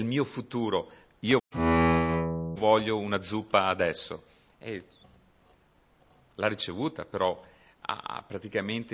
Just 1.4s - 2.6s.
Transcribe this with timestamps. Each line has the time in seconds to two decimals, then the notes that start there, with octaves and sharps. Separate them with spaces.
1.57 E2 E3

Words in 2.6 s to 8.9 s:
voglio una zuppa adesso. E l'ha ricevuta, però ha, praticamente